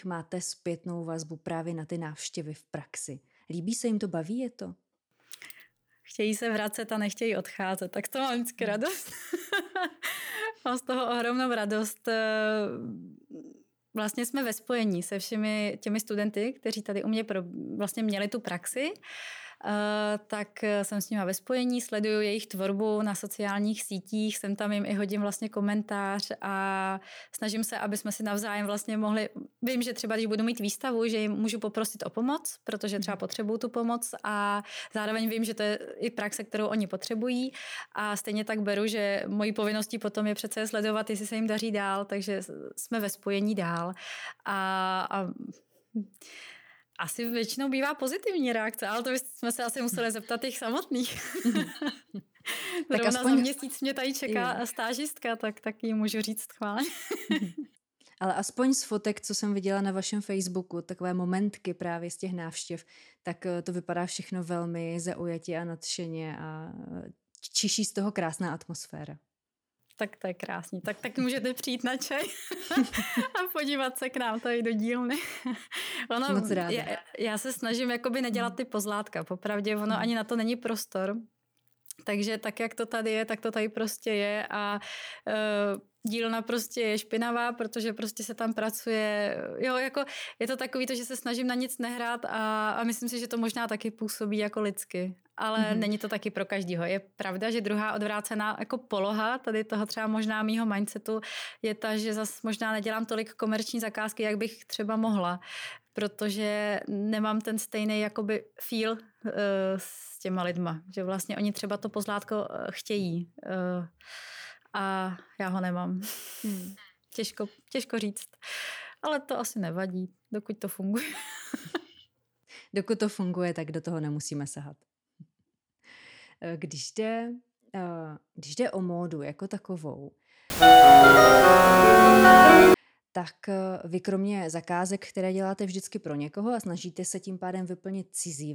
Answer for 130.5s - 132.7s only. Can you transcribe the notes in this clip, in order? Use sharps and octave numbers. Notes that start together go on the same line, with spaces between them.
E3 F#5
C#3
G3 F5
D#5
C4
F#3 F#4
A#2
A3
C4
F#3 F#4
A#2 D#4
E4
F4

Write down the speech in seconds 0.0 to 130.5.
máte zpětnou vazbu právě na ty návštěvy v praxi? Líbí se jim to, baví je to? Chtějí se vracet a nechtějí odcházet, tak to mám vždycky radost. mám z toho ohromnou radost. Vlastně jsme ve spojení se všemi těmi studenty, kteří tady u mě pro, vlastně měli tu praxi Eh, tak jsem s nimi ve spojení, sleduju jejich tvorbu na sociálních sítích, jsem tam jim i hodím vlastně komentář a snažím se, aby jsme si navzájem vlastně mohli, vím, že třeba když budu mít výstavu, že jim můžu poprosit o pomoc, protože třeba potřebuju tu pomoc a zároveň vím, že to je i praxe, kterou oni potřebují. A stejně tak beru, že mojí povinností potom je přece sledovat, jestli se jim daří dál, takže jsme ve spojení dál. A, a asi většinou bývá pozitivní reakce, ale to jsme se asi museli zeptat těch samotných. tak Zrovna aspoň... za měsíc mě tady čeká jo. stážistka, tak, tak ji můžu říct chválně. Ale aspoň z fotek, co jsem viděla na vašem Facebooku, takové momentky právě z těch návštěv, tak eh, to vypadá všechno velmi zaujatě a nadšeně a eh, čiší z toho krásná atmosféra. Tak to je krásný. Tak, tak můžete přijít na čaj a podívat se k nám tady do dílny. ono, Moc ráda. Já, já se snažím jakoby nedělat ty pozlátka. Popravdě ono hmm. ani na to není prostor. Takže tak, jak to tady je, tak to tady prostě je a uh, dílna prostě je špinavá, protože prostě se tam pracuje, jo, jako je to takový to, že se snažím na nic nehrát a, a myslím si, že to možná taky působí jako lidsky, ale mm-hmm. není to taky pro každýho. Je pravda, že druhá odvrácená jako poloha tady toho třeba možná mýho mindsetu je ta, že zase možná nedělám tolik komerční zakázky, jak bych třeba mohla, protože nemám ten stejný jakoby feel uh, s těma lidma, že vlastně oni třeba to pozlátko uh, chtějí. Uh, a já ho nemám. Hmm. Těžko, těžko říct. Ale to asi nevadí, dokud to funguje. dokud to funguje, tak do toho nemusíme sahat. Eh, když jde, eh, když jde o módu jako takovou,